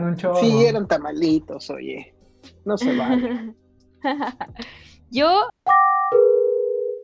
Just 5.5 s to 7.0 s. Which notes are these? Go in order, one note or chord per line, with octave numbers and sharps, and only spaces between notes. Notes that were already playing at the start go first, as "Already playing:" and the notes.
F#5 G5 D6 A#6
G#4 A#4 B4